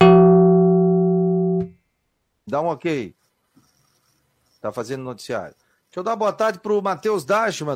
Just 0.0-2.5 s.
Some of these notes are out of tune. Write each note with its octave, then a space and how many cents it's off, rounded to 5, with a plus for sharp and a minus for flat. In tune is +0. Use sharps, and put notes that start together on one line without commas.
F3 +0 F#4 +45 F5 -40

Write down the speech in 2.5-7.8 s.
dá um ok. Tá fazendo noticiário. Deixa eu dar boa tarde para o Matheus Dashman.